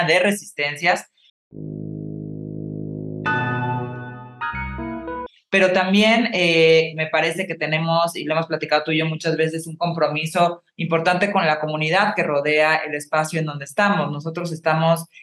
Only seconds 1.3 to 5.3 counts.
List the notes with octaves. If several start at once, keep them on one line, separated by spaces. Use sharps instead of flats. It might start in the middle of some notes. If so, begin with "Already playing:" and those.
G#1
B2 A5 D#6 F#6
A#5 D#6 F6 F#6 G#6
C2 C#7
A#3 E4
B4